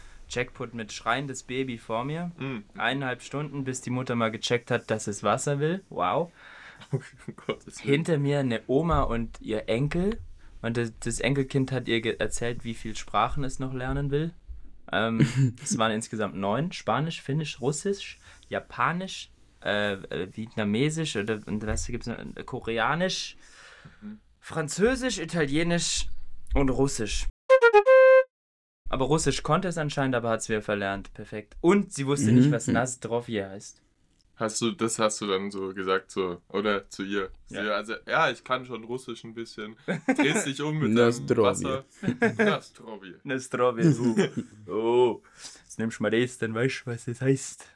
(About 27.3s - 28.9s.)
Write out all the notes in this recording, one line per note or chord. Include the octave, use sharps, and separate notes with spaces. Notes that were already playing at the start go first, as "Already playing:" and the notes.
C5
A#4
G#4
C5